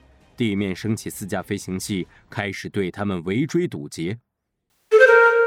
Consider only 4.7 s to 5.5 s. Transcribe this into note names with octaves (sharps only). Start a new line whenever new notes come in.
A4
C5
A#4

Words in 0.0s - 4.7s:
地面升起四架飞行器，开始对他们围追堵截。